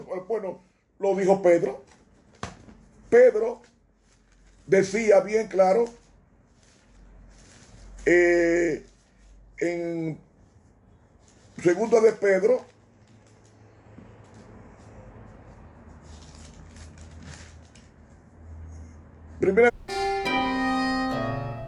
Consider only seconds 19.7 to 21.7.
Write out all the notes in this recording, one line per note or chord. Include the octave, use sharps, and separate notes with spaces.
F4 G4
F#2 C4 D#5 G5 B5
A#2 C#3 E5